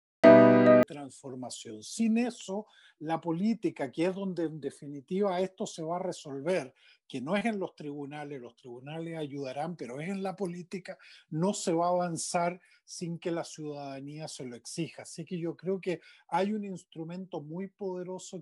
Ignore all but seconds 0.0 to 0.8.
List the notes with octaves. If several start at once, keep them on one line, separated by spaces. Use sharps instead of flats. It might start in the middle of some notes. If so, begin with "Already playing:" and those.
B2 G3 B3 D#4 E5
D#5